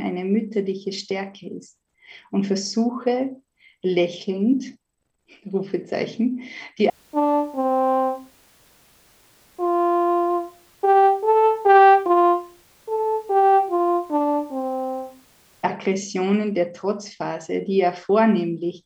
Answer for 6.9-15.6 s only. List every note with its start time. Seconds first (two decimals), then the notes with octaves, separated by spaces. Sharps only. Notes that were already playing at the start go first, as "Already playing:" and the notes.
7.14 D4
7.55 C4
9.60 F4
10.83 G4
11.24 A4
11.65 G4
12.06 F4
12.88 A4
13.29 G4
13.70 F4
14.11 D4
14.52 C4